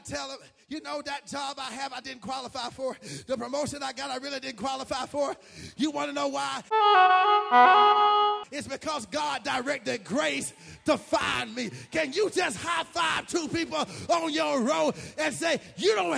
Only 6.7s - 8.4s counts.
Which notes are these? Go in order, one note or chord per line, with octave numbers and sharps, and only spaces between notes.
A4
G#4
F#4
F#4
G#4
B3
F#4
G#4
G#4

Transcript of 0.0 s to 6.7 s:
to tell them, you know, that job I have, I didn't qualify for. The promotion I got, I really didn't qualify for. You want to know why?